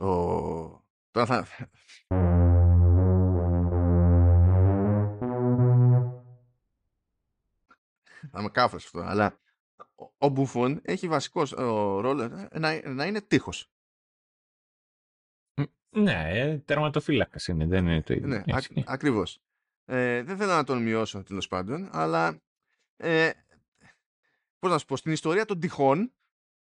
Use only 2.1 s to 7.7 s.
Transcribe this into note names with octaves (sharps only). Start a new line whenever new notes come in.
F#2
F2
F#2
F2
F2
F#2
G2
G#2
B2
B2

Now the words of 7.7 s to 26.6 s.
θα με κάφρω αυτό, αλλά ο Μπουφόν έχει βασικό ρόλο να, να είναι τείχος. Ναι, τερματοφύλακας είναι, δεν είναι το ίδιο. Ναι, ακριβώς. Ε, δεν θέλω να τον μειώσω τέλος πάντων, αλλά ε, πώς να σου πω, στην ιστορία των τυχών